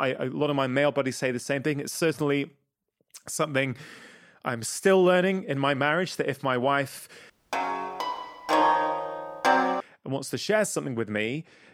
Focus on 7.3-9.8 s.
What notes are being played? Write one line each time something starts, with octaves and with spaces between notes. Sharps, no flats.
C#3 F#3
B5
D#3 F3 D#4 C#5
F#3 C4 D5